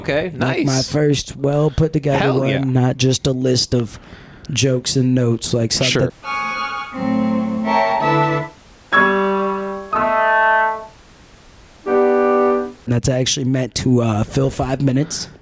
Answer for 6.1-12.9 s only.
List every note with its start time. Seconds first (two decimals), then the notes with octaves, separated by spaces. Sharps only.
6.25 G#5 C#6 D#6 F6 F#6
6.93 A2 F#3 C4
7.64 A#4 C#5 E5 G5 A5 A#5
8.00 D3 D4 E4 B4 E5 A5
8.93 G3 C#6 E6 G#6
9.93 A3 D#5 D#6 E6
11.86 B3 D4 D#4 G4